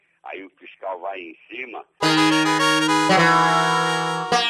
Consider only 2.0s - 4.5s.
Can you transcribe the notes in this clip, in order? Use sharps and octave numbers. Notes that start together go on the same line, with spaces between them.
D#3 G#4 B4
A#4
G#4 B4
A#4 C#5
G#4 B4
A#4 C#5
A#4
G#4 B4
F#3 G#4
E3 F#4 A#4
A#3